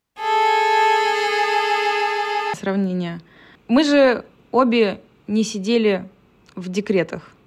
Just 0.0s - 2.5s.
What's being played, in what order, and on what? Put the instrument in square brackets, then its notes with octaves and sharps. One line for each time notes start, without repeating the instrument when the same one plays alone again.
[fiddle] G#4 A4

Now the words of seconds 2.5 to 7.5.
сравнение. Мы же обе не сидели в декретах.